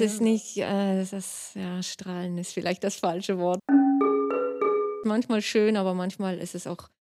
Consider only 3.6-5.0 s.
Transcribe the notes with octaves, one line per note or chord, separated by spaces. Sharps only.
C#4
G#4
B4
G#4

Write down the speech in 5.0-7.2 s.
Manchmal schön, aber manchmal ist es auch